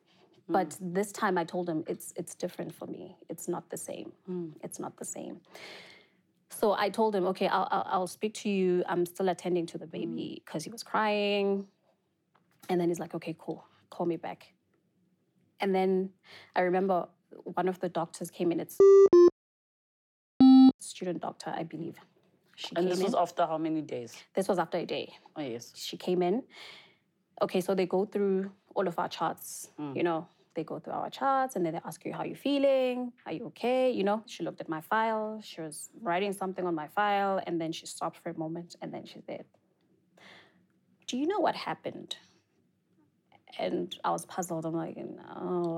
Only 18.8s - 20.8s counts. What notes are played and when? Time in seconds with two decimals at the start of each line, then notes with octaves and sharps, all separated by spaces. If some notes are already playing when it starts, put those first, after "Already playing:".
Already playing: G4
19.13 F4
20.40 C4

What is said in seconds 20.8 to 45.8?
a student doctor, I believe. She And this in. was after how many days? this was after a day Oh, yes. she came in. Okay, so they go through all of our charts, mm. you know, they go through our charts and then they ask you how you're feeling, are you okay? You know, she looked at my file, she was writing something on my file, and then she stopped for a moment and then she said, Do you know what happened? And I was puzzled. I'm like, no,